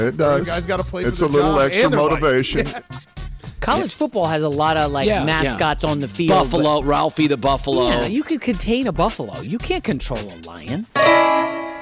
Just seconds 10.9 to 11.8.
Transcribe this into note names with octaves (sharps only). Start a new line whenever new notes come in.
C#4 D4 E4 D#5